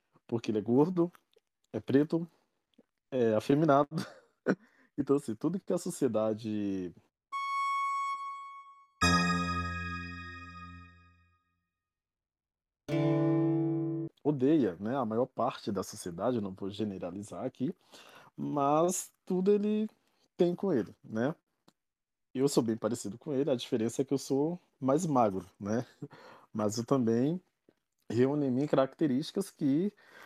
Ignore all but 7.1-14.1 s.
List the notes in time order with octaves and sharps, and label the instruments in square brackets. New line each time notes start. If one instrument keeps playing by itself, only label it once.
[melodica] C#6
[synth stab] F2 D#6 G#6 A#6 D#7
[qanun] D3 E3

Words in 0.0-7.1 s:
Porque ele é gordo, é preto, é afeminado. então, assim, tudo que a sociedade